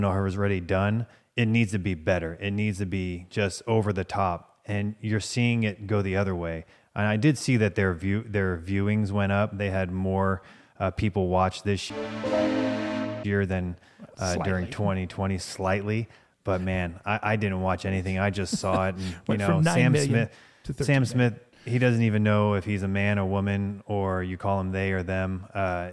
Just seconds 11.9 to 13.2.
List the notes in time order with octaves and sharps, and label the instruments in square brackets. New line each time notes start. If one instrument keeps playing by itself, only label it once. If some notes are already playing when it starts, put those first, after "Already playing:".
Already playing: [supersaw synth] A2 A3 D4
[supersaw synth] A2 A3 C4 D#4 [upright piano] C5
[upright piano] D#5